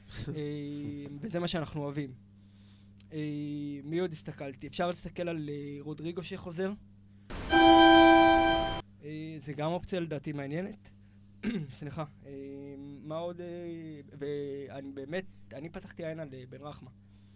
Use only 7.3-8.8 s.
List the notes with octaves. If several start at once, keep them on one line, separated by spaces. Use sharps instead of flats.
E4 G5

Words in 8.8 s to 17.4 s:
זה גם אופציה לדעתי מעניינת. סליחה. מה עוד? ואני באמת, אני פתחתי עין על בן רחמה.